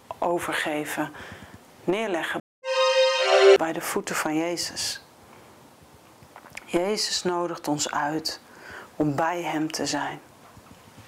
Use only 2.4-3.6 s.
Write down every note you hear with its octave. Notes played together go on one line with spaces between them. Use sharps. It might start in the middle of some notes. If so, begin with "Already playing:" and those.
C5 A#5 C6 D#6
G4 C5 D5 E5 F#5 F6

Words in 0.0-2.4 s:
overgeven. Neerleggen